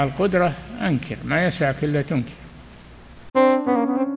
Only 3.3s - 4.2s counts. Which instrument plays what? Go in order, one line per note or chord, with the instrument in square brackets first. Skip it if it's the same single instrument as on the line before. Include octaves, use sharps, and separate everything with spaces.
[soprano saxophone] C4 [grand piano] D4
[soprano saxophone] B3 [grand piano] C#4
[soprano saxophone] A#3
B3
C4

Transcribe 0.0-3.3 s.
القدرة أنكر ما يسعك إلا تنكر.